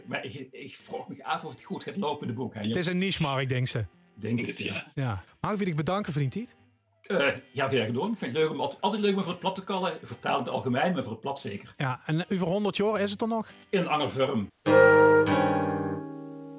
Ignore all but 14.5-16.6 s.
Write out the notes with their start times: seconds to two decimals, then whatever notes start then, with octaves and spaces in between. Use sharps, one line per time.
14.66 G#2 D#3 G3 A#4
15.26 G2 D#3 G3 C#4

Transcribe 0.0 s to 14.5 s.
Maar ik, ik vroeg me af of het goed gaat lopen in de boek. Het is een niche-markt, denk ze. Denk ik, ja. ja. Mag ik je bedanken voor die tijd? Uh, ja, weer gedaan. Ik vind het leuk om altijd, altijd leuk om voor het plat te kallen. Vertaal het algemeen, maar voor het plat zeker. Ja, en over 100 jaar is het er nog? In een andere vorm.